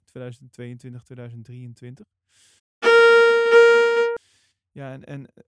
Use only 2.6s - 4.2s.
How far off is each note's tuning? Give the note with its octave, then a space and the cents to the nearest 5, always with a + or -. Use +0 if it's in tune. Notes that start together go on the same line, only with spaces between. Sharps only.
A#4 -5
A#4 +5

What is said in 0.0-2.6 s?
2022, 2023.